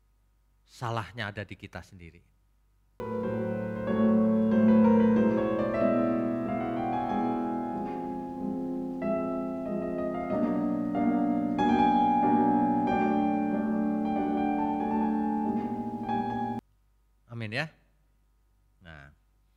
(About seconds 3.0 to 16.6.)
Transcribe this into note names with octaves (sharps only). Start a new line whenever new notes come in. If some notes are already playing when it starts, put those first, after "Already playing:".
Already playing: A2 F#3 A3 A#4 B4
A2 F#3 A3 C5
C5
A2 F#3 A3 C#5
A2 F#3 A3 C5
B4
A#4
B4
B2 G#3 B3 E4 C5
C#5
D5
E5
B2 G#3 B3 E4 D#5
B2 G#3 B3 E4 F5
F#5
G5
G#5
B2 G#3 B3 E4 G#5
F3 G#3 C4
F3 G#3 C4
F3 G#3 C4 E5
F3 G#3 C4 D#5
D#5
D#5
F5
B2 F#3 A#3 D4 D#5
B2 F#3 A#3 D4 F5
B2 F#3 A#3 D4 G#5
G5
G#5
B2 F#3 A#3 D4
F#3 A3 D4 G5
F#3 A3 D4
G5
F#3 A3 D4 F#5
G5
A5
F#3 A3 D4 G#5
A5
G#5
A#2 G3 B3 D#4
G5
A#2 G3 B3 D#4 G#5
G#5